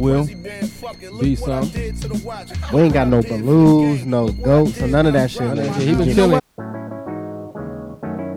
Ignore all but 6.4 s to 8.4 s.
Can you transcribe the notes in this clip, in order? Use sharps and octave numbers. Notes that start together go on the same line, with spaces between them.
A2 F#3 A3 C#4
C#4 E4
C#4 E4
G#2 E3 G#3 D#4 F#4
D#2 C#3 E3 G#3
F#2 D#3 F#3 A3 C#4
C#4 E4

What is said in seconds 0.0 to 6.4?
will. Be some. We ain't got no balloons, no goats, or none of that shit. None of that man. shit. He been Just chilling.